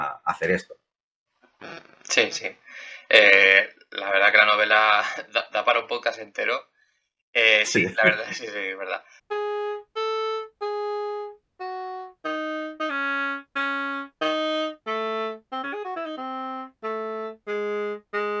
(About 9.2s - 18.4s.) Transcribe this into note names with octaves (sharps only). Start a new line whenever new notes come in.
G#4
A4
G#4
F#4
D#4
D#4
C#4
C#4
D#4
A3
C4
C#4
G#4
F#4
E4
D#4
C4
A3
G#3
G#3